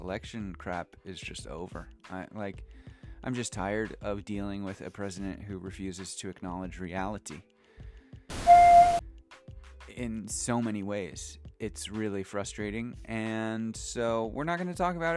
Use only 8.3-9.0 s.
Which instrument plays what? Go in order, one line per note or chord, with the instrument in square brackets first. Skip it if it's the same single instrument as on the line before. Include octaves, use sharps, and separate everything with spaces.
[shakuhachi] F5